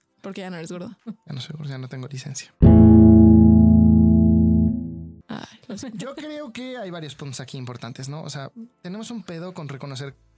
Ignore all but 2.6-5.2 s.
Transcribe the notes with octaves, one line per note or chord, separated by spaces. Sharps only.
E2 A2 E3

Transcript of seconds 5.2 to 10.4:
Ay. Yo creo que hay varios puntos aquí importantes, ¿no? O sea, tenemos un pedo con reconocer